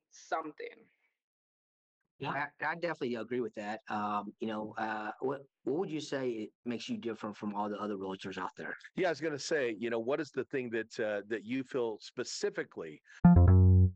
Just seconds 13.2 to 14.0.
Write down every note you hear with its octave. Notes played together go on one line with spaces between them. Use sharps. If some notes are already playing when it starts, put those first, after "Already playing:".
F3
F2
F#2